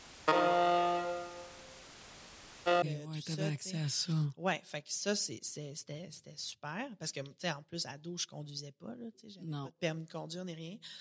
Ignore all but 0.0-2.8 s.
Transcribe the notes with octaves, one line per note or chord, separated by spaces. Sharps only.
D#3
F3
F3